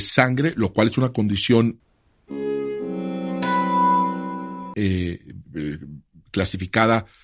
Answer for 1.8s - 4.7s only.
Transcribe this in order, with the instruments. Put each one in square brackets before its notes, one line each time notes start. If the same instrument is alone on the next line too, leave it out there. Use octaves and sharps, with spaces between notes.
[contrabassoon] C#2 [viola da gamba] G#4
[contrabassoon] C2 [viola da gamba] F#3 C4
[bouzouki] B4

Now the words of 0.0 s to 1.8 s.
sangre, lo cual es una condición